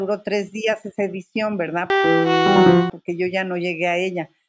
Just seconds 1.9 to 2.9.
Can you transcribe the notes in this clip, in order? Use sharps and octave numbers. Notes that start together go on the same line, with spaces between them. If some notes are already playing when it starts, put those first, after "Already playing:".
Already playing: G4
E3
F#4
G3
F#3
F3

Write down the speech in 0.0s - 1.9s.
duró tres días esa edición, ¿verdad?